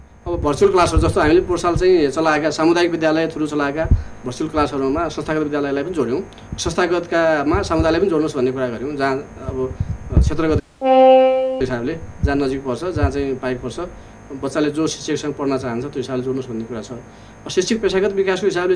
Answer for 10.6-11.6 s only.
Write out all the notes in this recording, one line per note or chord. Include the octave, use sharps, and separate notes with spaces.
C4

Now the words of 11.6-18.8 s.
हिसाबले जहाँ नजिक पर्छ जहाँ चाहिँ पाइक पर्छ। बच्चाले जो शिक्षकसँग पढ्न चाहन्छ त्यो हिसाबले जोड्नुहोस् भन्ने कुरा छ। शिक्षक पेसागत विकासको हिसाबले